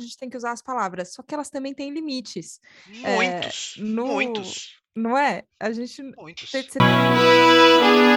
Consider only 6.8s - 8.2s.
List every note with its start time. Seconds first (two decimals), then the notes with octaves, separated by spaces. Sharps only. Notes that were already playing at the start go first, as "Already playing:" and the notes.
Already playing: B2 F#3 C#4 E4 B4
7.12 B3 E4 B4
7.79 B3 D4 G#4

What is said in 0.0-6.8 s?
gente tem que usar as palavras, só que elas também têm limites. Muitos, é, no, muitos. Não é? A gente muitos. Você